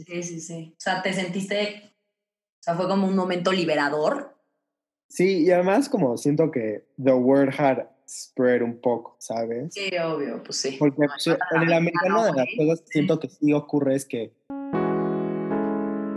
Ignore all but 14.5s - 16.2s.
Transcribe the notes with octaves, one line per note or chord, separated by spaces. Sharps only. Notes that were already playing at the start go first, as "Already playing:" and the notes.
Already playing: C#4
E3 G#3 C#4 F#4
G#3 C#4 E4 A4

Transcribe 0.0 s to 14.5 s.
Sí, sí, sí. O sea, te sentiste, o sea, fue como un momento liberador. Sí, y además como siento que the word had spread un poco, ¿sabes? Sí, obvio, pues sí. Porque No, en el no, americano de las güey. cosas siento que sí ocurre es que